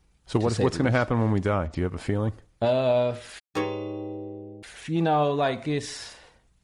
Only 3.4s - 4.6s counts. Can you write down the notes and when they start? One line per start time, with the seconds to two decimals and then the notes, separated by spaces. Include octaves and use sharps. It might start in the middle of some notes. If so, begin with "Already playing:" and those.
3.55 G#2 G4 B4 C#5 G5